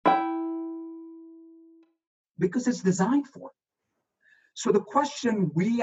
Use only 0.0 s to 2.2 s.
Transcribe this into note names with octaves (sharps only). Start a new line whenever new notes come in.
E4 G5